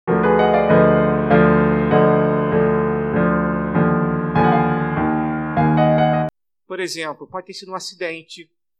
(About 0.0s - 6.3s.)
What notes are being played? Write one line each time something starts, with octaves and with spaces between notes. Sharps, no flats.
D2 D3 F3 F#4 A#4
G#4 B4
D#5 F#5
D5 F5
D2 D3 F3 B4 D#5
D2 D3 F3 D5 F5
D2 D3 F3 D#5 F#5
D2 D3 F3
D2 D3 F3
D#2 D3 F3
D#2 D3 F3 G#5
F#5
F5 G#5
D#2 D#3
D#2 D#3 F5 G#5
D#5 F#5
D#5 F#5
D#5